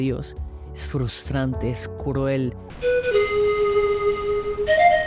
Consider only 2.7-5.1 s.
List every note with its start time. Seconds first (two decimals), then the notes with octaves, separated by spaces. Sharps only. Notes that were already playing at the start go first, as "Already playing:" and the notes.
2.82 B4
3.03 B4
3.12 G#4
4.67 D#5
4.79 F5
4.90 D#5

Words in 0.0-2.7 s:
Dios, es frustrante, es cruel,